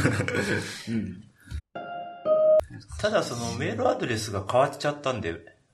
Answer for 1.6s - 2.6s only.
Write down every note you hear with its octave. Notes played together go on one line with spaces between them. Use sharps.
F5
D#5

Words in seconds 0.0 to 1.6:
ん。